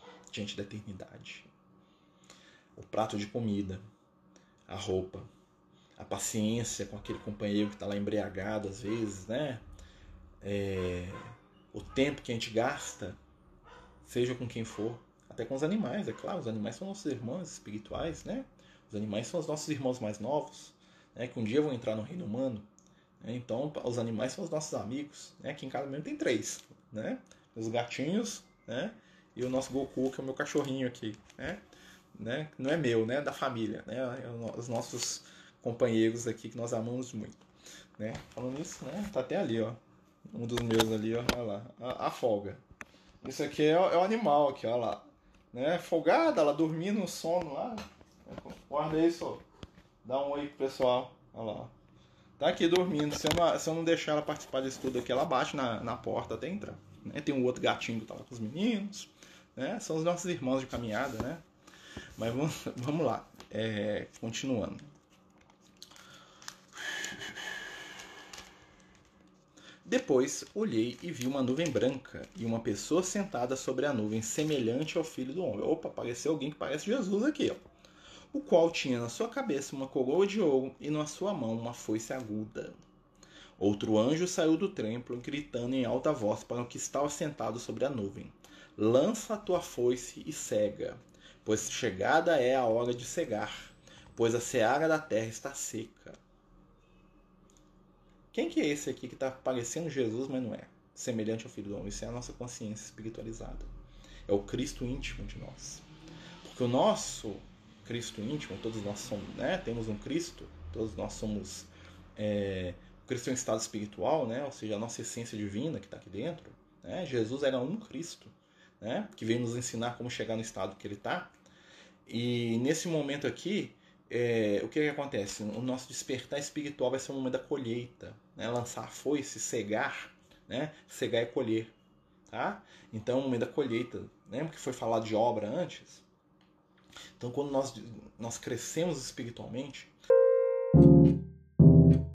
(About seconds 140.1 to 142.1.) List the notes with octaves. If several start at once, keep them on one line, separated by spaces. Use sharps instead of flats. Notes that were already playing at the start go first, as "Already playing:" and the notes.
Already playing: A#4 C5
D#2 C#3 F3 G#3
E2 C3 D#3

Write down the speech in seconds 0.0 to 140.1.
diante da eternidade. O prato de comida, a roupa, a paciência com aquele companheiro que está lá embriagado às vezes, né? É, o tempo que a gente gasta, seja com quem for, até com os animais, é claro, os animais são nossos irmãos espirituais, né? Os animais são os nossos irmãos mais novos, né? Que um dia vão entrar no reino humano. Né? Então, os animais são os nossos amigos, né? Aqui em casa mesmo tem três, né? Os gatinhos, né? E o nosso Goku, que é o meu cachorrinho aqui, né? né? Não é meu, né? Da família, né? É os nossos companheiros aqui que nós amamos muito, né? Falando isso, né? Tá até ali, ó. Um dos meus ali, ó, olha lá. A, a folga. Isso aqui é, é, o animal aqui, olha lá. Né? Folgada, ela dormindo no sono lá. Guarda isso, Dá um oi pro pessoal. Olha lá. Tá aqui dormindo. Se eu não, se eu não deixar ela participar desse tudo aqui, ela bate na, na porta até entrar. Né? Tem um outro gatinho que tá lá com os meninos. Né? São os nossos irmãos de caminhada, né? Mas vamos, vamos lá. É, continuando. Depois olhei e vi uma nuvem branca e uma pessoa sentada sobre a nuvem, semelhante ao filho do homem. Opa, apareceu alguém que parece Jesus aqui, ó. O qual tinha na sua cabeça uma coroa de ouro e na sua mão uma foice aguda. Outro anjo saiu do templo, gritando em alta voz para o que estava sentado sobre a nuvem: Lança a tua foice e cega, pois chegada é a hora de cegar, pois a seara da terra está seca. Quem que é esse aqui que está parecendo Jesus, mas não é? Semelhante ao Filho do Homem. Isso é a nossa consciência espiritualizada. É o Cristo íntimo de nós. Porque o nosso Cristo íntimo, todos nós somos, né? Temos um Cristo, todos nós somos. É, o Cristo é um estado espiritual, né? Ou seja, a nossa essência divina que está aqui dentro. Né? Jesus era um Cristo, né? Que veio nos ensinar como chegar no estado que ele está. E nesse momento aqui, é, o que, que, acontece? O nosso despertar espiritual vai ser um momento da colheita, né? lançar a foice, cegar, né? cegar e colher. Tá? Então, é um momento da colheita. Lembra que foi falado de obra antes? Então, quando nós, nós crescemos espiritualmente,